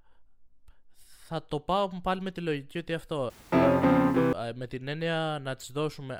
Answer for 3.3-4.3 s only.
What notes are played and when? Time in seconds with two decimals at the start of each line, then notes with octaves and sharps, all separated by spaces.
3.52 F2 C3 F3 E4
3.62 C#4
3.82 E2 C#3 F3 C4
4.14 C3 E3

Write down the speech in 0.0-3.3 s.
Θα το πάω πάλι με τη λογική ότι αυτό.